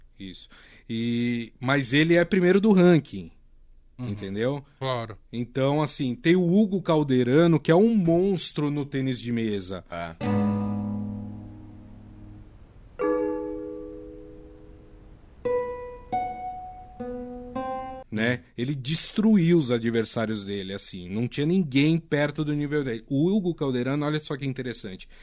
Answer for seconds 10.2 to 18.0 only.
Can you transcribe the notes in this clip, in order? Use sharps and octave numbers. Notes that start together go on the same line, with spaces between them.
G#2 B3 D4
D#4 G#4 B4
B4
F#5
B3
C4